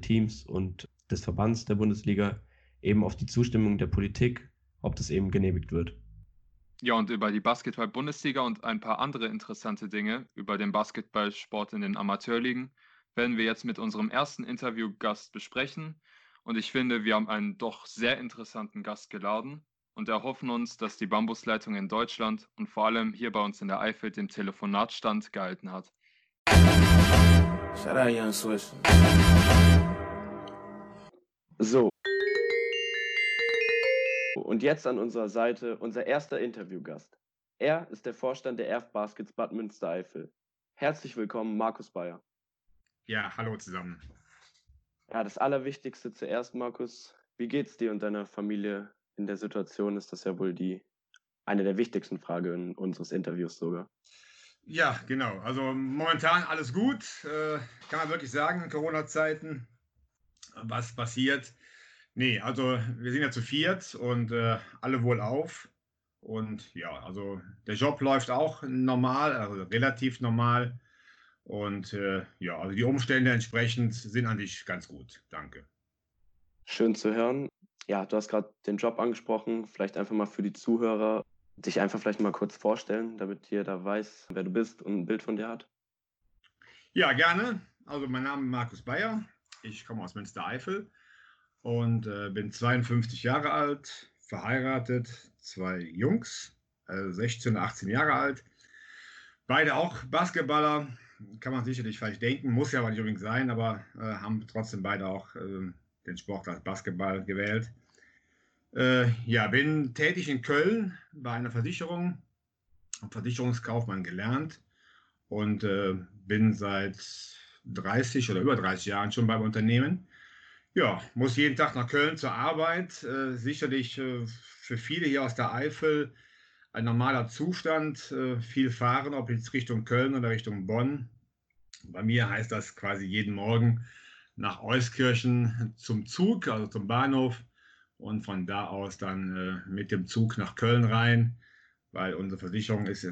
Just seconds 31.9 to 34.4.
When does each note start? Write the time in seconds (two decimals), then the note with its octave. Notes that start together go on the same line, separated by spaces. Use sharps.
32.05 G4 A#6
32.20 G#4
32.27 C#7
32.35 A#4
32.50 A#4 C7
32.73 F7
32.94 A6
33.17 C7
33.39 A#4 C7
33.49 A#4
33.54 A4
33.61 D#7
33.69 A#4
33.83 C5 C#7
34.06 E7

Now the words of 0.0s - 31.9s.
Teams und des Verbands der Bundesliga eben auf die Zustimmung der Politik, ob das eben genehmigt wird. Ja, und über die Basketball-Bundesliga und ein paar andere interessante Dinge über den Basketballsport in den Amateurligen werden wir jetzt mit unserem ersten Interviewgast besprechen. Und ich finde, wir haben einen doch sehr interessanten Gast geladen und erhoffen uns, dass die Bambusleitung in Deutschland und vor allem hier bei uns in der Eifel dem Telefonatstand gehalten hat. Shout out Young Swiss. So,